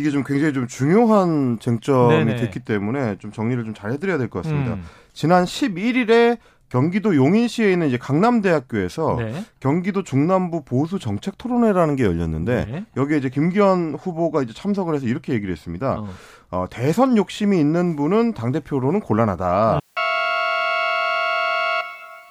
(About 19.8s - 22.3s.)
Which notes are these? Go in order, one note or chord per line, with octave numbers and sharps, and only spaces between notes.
E5 F5 C#6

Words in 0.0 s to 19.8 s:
이게 좀 굉장히 좀 중요한 쟁점이 네네. 됐기 때문에 좀 정리를 좀 잘 해드려야 될 것 같습니다. 음. 지난 11일에 경기도 용인시에 있는 이제 강남대학교에서 네. 경기도 중남부 보수 정책 토론회라는 게 열렸는데 네. 여기에 이제 김기현 후보가 이제 참석을 해서 이렇게 얘기를 했습니다. 어. 어, 대선 욕심이 있는 분은 당 대표로는 곤란하다.